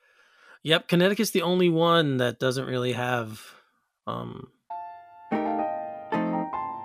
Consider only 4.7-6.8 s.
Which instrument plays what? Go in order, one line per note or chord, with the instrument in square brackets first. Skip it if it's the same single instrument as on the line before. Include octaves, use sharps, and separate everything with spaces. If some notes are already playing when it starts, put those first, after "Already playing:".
Already playing: [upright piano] F5 A5
[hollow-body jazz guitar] A3 D#4 G4 A#4 [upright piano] D#5 G5
[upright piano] F5 A5
D#5 G5
[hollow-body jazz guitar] F3 A3 C4 D#4 A4
[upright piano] G5 A#5
A5 C6